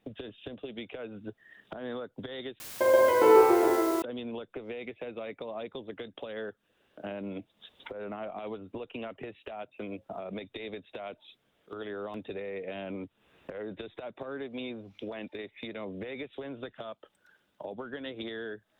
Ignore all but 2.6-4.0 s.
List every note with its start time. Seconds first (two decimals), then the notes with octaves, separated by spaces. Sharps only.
2.81 C5
2.93 C5
3.08 B4
3.22 A4
3.35 G4
3.49 F4
3.62 E4